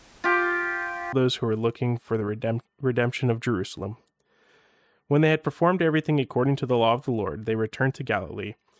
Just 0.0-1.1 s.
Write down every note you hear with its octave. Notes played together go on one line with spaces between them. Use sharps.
F4 G4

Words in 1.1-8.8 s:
those who were looking for the redemp- redemption of Jerusalem. When they had performed everything according to the law of the Lord, they returned to Galilee,